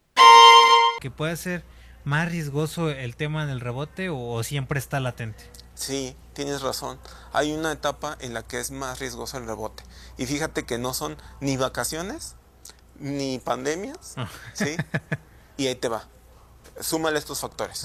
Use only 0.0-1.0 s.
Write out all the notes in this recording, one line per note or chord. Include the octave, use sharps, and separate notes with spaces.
A#4 C6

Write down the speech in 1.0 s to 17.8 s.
que puede ser más riesgoso el tema del rebote o, o siempre está latente? Sí, tienes razón. Hay una etapa en la que es más riesgoso el rebote. Y fíjate que no son ni vacaciones, ni pandemias, Ah. ¿sí? Y ahí te va. Súmale estos factores.